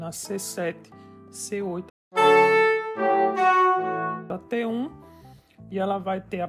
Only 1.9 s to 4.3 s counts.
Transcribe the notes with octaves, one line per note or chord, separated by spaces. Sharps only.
F#2 D3 F#3 A4
A2 F#3 G4
F#4
A2 E3 F#4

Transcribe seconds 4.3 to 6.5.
a T1 e ela vai ter a